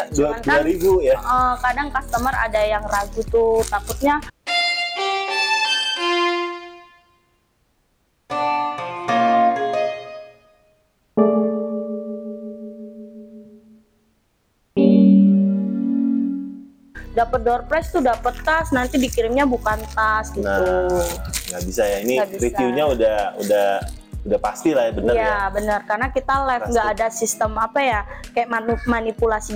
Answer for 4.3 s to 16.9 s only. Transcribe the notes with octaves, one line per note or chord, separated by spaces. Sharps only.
F5
G4
A5
G6
F4
B3 D4
F3
A#3 C#4 D#4 F4
G#4
D#5
A3 G#4 D5
G3 A#3 C#4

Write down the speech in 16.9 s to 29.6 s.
dapat door prize tuh dapat tas nanti dikirimnya bukan tas gitu Nah, nggak bisa ya. Ini bisa. reviewnya udah udah udah pasti lah ya bener Iya ya. benar karena kita live nggak ada sistem apa ya kayak manipulasi